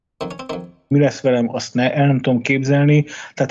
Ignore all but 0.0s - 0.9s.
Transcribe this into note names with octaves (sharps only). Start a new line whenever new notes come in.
F2 D#3 C4
C#4
C4
F2 D#3 C4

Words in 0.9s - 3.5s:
mi lesz velem, azt ne, el nem tudom képzelni. Tehát,